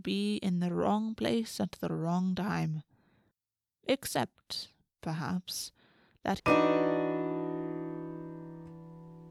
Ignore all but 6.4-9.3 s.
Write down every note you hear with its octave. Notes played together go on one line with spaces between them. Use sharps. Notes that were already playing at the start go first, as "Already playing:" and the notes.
E3 D4 D#4 F#4 D6 D#7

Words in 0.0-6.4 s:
be in the wrong place at the wrong time. Except, perhaps, that